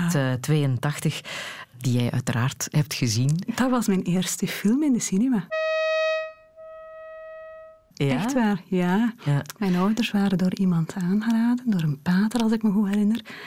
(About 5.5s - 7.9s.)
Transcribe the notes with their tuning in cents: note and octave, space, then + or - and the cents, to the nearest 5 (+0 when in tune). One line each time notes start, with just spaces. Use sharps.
D#5 +35
D#5 +40